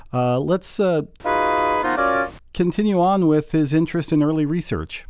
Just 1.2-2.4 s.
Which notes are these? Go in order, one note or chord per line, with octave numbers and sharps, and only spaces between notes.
D#4 F4 F#4 G#4 B4
F3 A#3 B3 D#4 F4 F#4
C#4 F4 F#4 A#4 D5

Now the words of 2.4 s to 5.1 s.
continue on with his interest in early research.